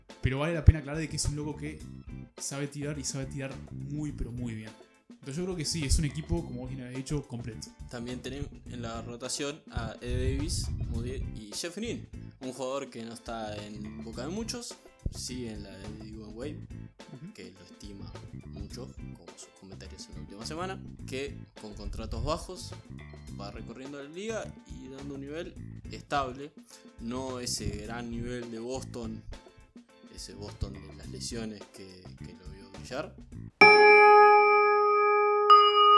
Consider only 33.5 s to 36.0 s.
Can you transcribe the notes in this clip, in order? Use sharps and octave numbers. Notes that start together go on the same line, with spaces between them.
G#4 D7
D#6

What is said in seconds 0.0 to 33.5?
Pero vale la pena aclarar de que es un loco que sabe tirar y sabe tirar muy, pero muy bien. Entonces yo creo que sí, es un equipo, como vos bien habéis dicho, completo. También tenemos en la rotación a Ed Davis, Moody y Jeff Green. Un jugador que no está en boca de muchos, sí en la de Dwayne Wade, que lo estima mucho, como sus comentarios en la última semana, que con contratos bajos va recorriendo la liga y dando un nivel estable, no ese gran nivel de Boston, ese Boston de las lesiones que, que lo vio brillar,